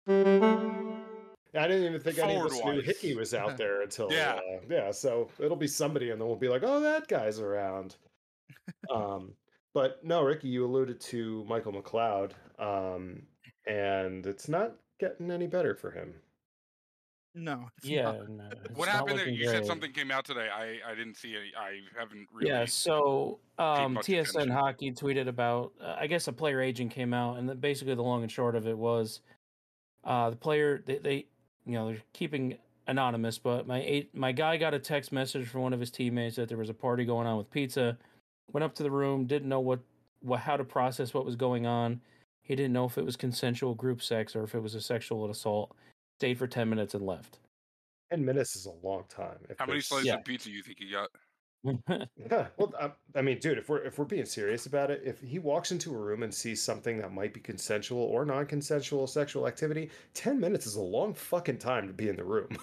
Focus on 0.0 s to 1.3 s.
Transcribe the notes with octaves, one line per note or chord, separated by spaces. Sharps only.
G3
G3
A3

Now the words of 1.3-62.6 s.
I didn't even think any of us knew Hickey was out there until Yeah. uh, yeah. So it'll be somebody, and then we'll be like, oh, that guy's around. um, but no, Ricky, you alluded to Michael McLeod, um, and it's not getting any better for him. No. it's Yeah. not. no, it's What not happened? There? looking You said something came out today. I I didn't see it. I haven't really. Yeah, so um, TSN attention. Hockey tweeted about, uh, I guess a player agent came out, and then basically the long and short of it was, uh, the player they, they you know they're keeping anonymous, but my eight, my guy got a text message from one of his teammates that there was a party going on with pizza. Went up to the room, didn't know what, what how to process what was going on. He didn't know if it was consensual group sex or if it was a sexual assault. Stayed for ten minutes and left. Ten minutes is a long time. How many slices Yeah. of pizza do you think you got? Yeah, well, I, I mean, dude, if we're if we're being serious about it, if he walks into a room and sees something that might be consensual or non-consensual sexual activity, ten minutes is a long fucking time to be in the room.